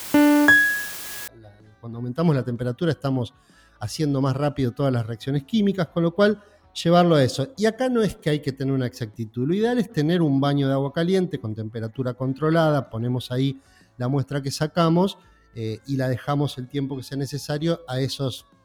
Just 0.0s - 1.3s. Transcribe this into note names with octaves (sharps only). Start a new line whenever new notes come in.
D4
G#6